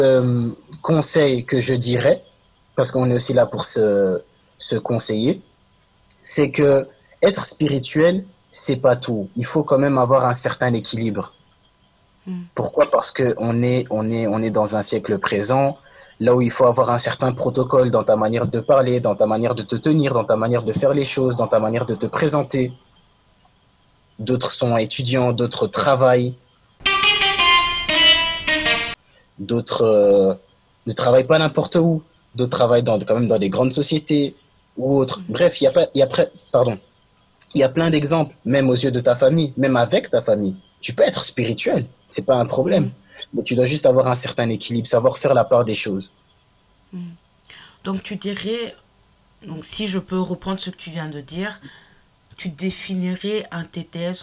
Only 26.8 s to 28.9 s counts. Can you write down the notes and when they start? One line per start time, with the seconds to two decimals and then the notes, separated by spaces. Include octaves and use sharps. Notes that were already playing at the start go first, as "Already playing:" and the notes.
26.86 G4
27.04 G#4
27.22 G4
27.40 F4
27.89 D#4
27.94 E4
28.48 D#4
28.66 A#3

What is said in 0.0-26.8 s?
euh, conseil que je dirais, parce qu'on est aussi là pour se, se conseiller, c'est que être spirituel, c'est pas tout. Il faut quand même avoir un certain équilibre. Hmm. Pourquoi? Parce que on est, on est, on est dans un siècle présent, là où il faut avoir un certain protocole dans ta manière de parler, dans ta manière de te tenir, dans ta manière de faire les choses, dans ta manière de te présenter. D'autres sont étudiants, d'autres travaillent,